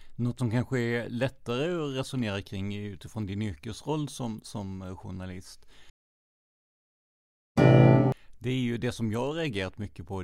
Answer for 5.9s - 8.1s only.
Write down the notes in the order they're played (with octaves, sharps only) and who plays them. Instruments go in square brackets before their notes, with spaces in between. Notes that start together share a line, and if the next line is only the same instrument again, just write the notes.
[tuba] A1 [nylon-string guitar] C3 D4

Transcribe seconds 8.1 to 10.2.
Det är ju det som jag har reagerat mycket på.